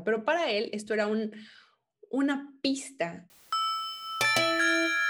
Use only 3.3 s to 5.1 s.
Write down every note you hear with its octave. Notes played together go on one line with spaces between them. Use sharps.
E6
A5 A6 D7
E4
F6 G#6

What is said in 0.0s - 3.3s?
Pero para él esto era un, una pista.